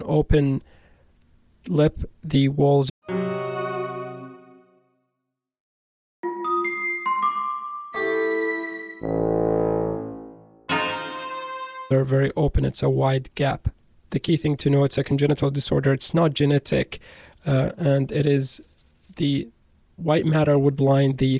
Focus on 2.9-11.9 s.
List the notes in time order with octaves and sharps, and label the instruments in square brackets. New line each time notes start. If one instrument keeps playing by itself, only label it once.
[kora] C3 F#3 [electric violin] F#4 D#5
[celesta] F4
D#6
C7
C6
D6
[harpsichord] A3 G4 [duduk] E4 [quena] A4 [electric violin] B6
[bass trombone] A1
[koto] D#4 F4 F#4 [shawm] C5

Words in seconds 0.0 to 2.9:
open lip, the walls